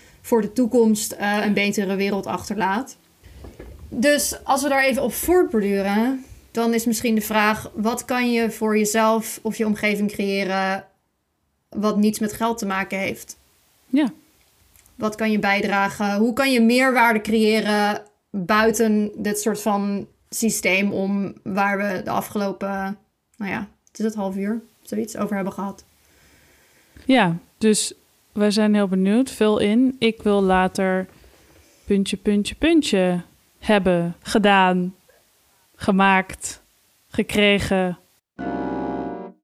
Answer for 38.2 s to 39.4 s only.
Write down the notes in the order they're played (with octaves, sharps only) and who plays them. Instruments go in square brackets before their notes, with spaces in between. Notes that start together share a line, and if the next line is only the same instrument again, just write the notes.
[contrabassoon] C2 [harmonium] F#3 G3 A#3 [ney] C#4 [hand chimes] D#4 F5 F#6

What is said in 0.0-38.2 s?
voor de toekomst uh, een betere wereld achterlaat. Dus als we daar even op voortborduren, dan is misschien de vraag: wat kan je voor jezelf of je omgeving creëren wat niets met geld te maken heeft? Ja. Wat kan je bijdragen? Hoe kan je meerwaarde creëren buiten dit soort van systeem om waar we de afgelopen, nou ja, het is het half uur, zoiets over hebben gehad? Ja, dus we zijn heel benieuwd. Vul in. Ik wil later puntje, puntje, puntje hebben gedaan, gemaakt, gekregen,